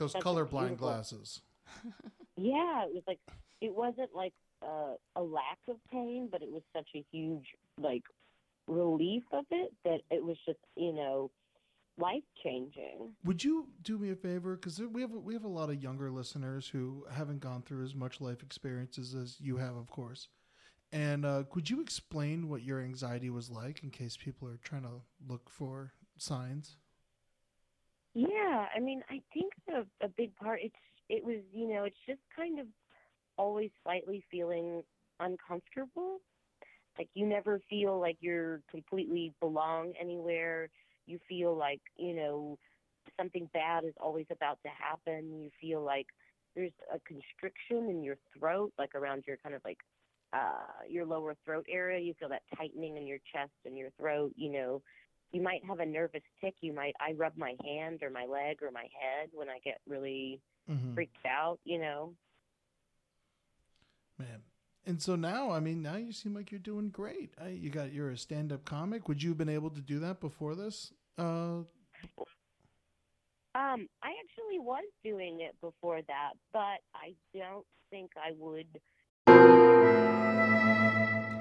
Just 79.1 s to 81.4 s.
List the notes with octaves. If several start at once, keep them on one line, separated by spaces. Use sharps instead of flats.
B2 F3 C4 A#4 B4
A2 E5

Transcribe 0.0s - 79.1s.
those colorblind glasses. yeah, it was like it wasn't like uh, a lack of pain, but it was such a huge like relief of it that it was just you know life changing. Would you do me a favor? Because we have we have a lot of younger listeners who haven't gone through as much life experiences as you have, of course. And uh, could you explain what your anxiety was like in case people are trying to look for signs? Yeah, I mean, I think the a big part it's it was you know it's just kind of always slightly feeling uncomfortable. Like you never feel like you're completely belong anywhere. You feel like you know something bad is always about to happen. You feel like there's a constriction in your throat, like around your kind of like uh your lower throat area. You feel that tightening in your chest and your throat. You know, you might have a nervous tick. You might I rub my hand or my leg or my head when I get really Mhm. freaked out. You know. Man. And so now, I mean, now you seem like you're doing great. I, you got you're a stand-up comic. Would you have been able to do that before this? Uh, Um, I actually was doing it before that, but I don't think I would.